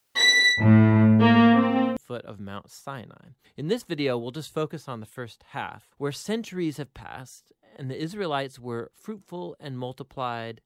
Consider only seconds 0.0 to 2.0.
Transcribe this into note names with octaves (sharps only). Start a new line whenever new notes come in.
B6
A2
A#3
C4